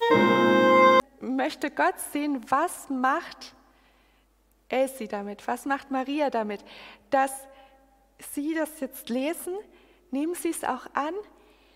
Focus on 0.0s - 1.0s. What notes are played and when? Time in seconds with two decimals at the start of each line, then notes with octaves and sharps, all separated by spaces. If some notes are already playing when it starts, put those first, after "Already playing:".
0.01 A#4
0.10 A#2 G#3 C4 D#4 C5